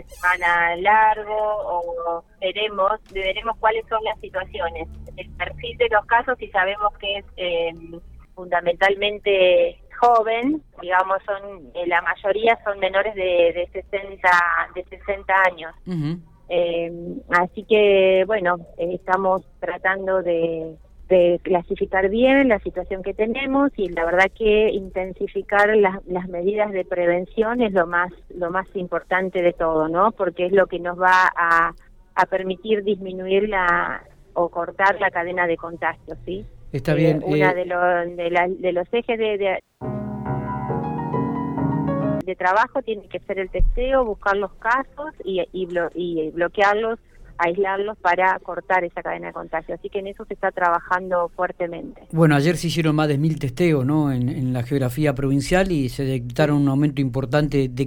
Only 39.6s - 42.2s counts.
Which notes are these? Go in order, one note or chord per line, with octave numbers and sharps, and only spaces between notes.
C#2 B2 G#3
C#2 B2 G#3
B5
D#2 C#3 F#3 A#3 C#4 G#5
G#5
A#5
D#2 C#3 F#3 A#3 C#4 B5
B5
E1 D#2 C#3 G#3 C#4 A#5
A#5
C#5
C#3 G#3 C#4 D#5